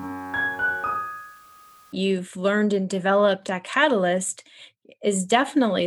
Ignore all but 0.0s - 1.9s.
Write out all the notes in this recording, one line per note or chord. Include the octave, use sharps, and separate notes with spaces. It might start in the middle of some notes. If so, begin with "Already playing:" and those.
Already playing: F#2
G#6
F#6
D#6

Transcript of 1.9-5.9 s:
you've learned and developed at Catalyst is definitely